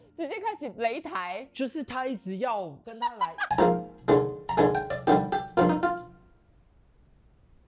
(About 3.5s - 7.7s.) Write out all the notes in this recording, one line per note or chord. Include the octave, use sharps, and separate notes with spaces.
G#5
G#2 F3 A#3 A#5
D#2 D3 G#3
A#5
D#2 D3 G#3 G#5
G5
D5
D#2 D3 G3 G4
G4
G2 F3 A#3 F4
D#4
F4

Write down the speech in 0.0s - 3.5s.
直接开启擂台，就是他一直要跟他来